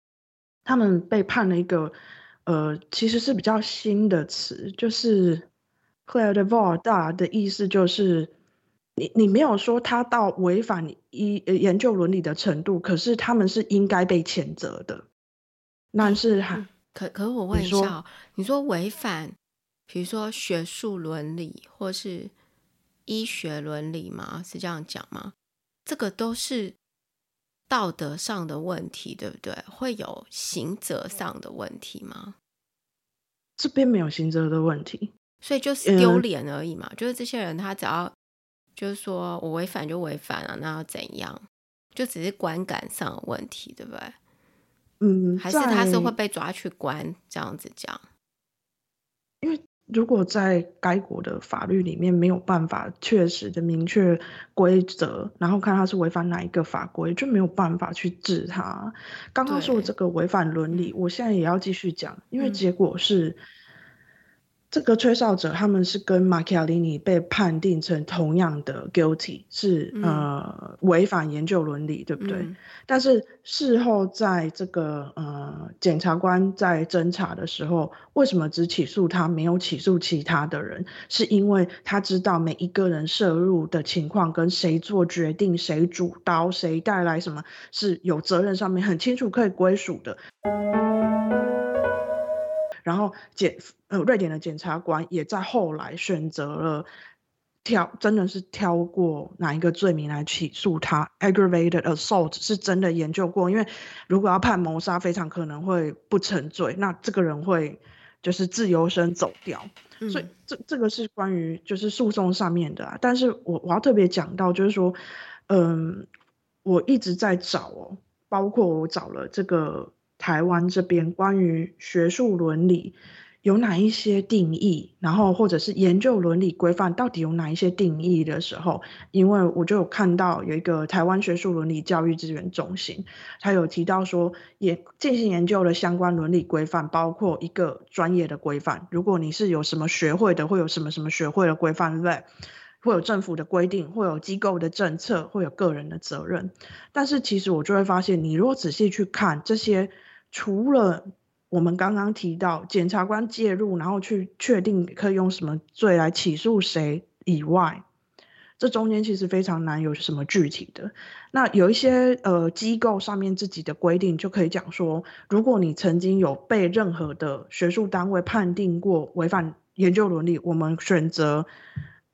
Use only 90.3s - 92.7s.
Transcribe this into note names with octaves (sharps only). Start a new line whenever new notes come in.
G#3 G#4 D#5
D#5
A3 A4
E5
A3 A4
D#5
B3 B4 D#5
C#5
B4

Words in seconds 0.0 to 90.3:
他们被判了一个，呃，其实是比较新的词，就是 “Clair de Voir” 的意思就是，你你没有说他到违反医研究伦理的程度，可是他们是应该被谴责的。那是哈、嗯，可可我问一下，你说违反，比如说学术伦理或是医学伦理吗？是这样讲吗？这个都是道德上的问题，对不对？会有刑责上的问题吗？这边没有刑责的问题，所以就是丢脸而已嘛。嗯、就是这些人他只要就是说我违反就违反了，那要怎样？就只是观感上的问题，对不对？嗯，还是他是会被抓去关这样子讲，因为如果在该国的法律里面没有办法确实的明确规则，然后看他是违反哪一个法规，就没有办法去治他。刚刚说的这个违反伦理，我现在也要继续讲，因为结果是。这个吹哨者，他们是跟马基亚利尼被判定成同样的 guilty，是、嗯、呃违反研究伦理，对不对？嗯、但是事后在这个呃检察官在侦查的时候，为什么只起诉他，没有起诉其他的人？是因为他知道每一个人涉入的情况跟谁做决定、谁主刀、谁带来什么是有责任上面很清楚可以归属的。